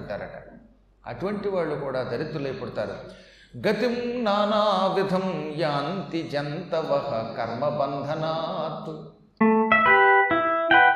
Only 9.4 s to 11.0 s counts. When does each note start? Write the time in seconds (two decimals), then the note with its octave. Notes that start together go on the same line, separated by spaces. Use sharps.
9.41 A3
9.72 E5
9.86 G4 B4
10.31 E4
10.71 B4 F#5 G5